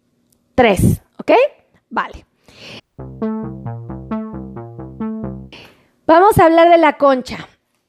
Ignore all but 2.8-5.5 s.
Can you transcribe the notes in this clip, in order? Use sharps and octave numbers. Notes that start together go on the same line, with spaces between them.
C2
A3
C2
A#2
C2
A3
C2
A#2
C2
A3
C2